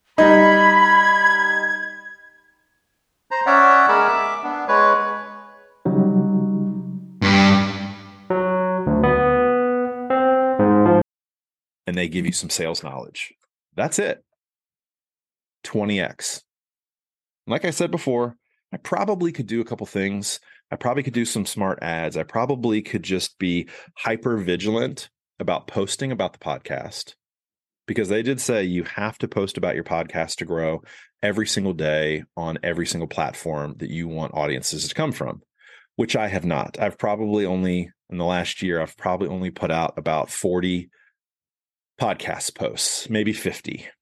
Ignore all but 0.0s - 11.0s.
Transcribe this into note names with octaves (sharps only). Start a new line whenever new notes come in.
G3 D#4 B5 G#6
C5 A#5
C#4 C#5 D5 E5 F#5
G#3 G#4 A#4 B5 D6 E6
E5 D6
B3 D4
G#3 B4 C#5
C#3 F#3 G3 D#4
G2
F#3
D2
B3
C4
G#2
F3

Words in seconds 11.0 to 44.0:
and they give you some sales knowledge. That's it. 20x. Like I said before, I probably could do a couple things. I probably could do some smart ads. I probably could just be hyper vigilant about posting about the podcast because they did say you have to post about your podcast to grow every single day on every single platform that you want audiences to come from which I have not. I've probably only in the last year, I've probably only put out about 40 podcast posts, maybe 50.